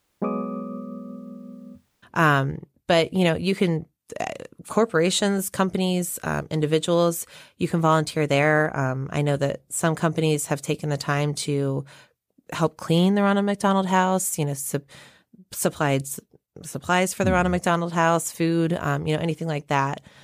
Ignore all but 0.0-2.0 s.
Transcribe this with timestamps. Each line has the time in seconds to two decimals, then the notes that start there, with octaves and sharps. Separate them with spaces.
0.22 F#3 G#3 B3 C#5 D6 D#6